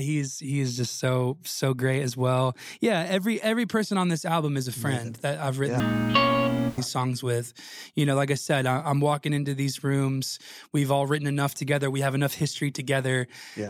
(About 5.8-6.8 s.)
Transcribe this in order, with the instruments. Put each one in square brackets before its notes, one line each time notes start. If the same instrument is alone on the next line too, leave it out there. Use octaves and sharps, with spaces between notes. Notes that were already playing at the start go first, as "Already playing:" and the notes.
Already playing: [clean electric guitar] A#2 G#3 D#4
B2 A#3 C#4 E4 C#5